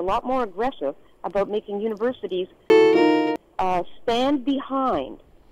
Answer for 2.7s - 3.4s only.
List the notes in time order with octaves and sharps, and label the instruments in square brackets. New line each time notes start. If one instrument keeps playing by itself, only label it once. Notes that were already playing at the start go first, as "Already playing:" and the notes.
Already playing: [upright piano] E4 F#4 G#4 [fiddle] A4
[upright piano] D#4 F4 [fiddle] A#4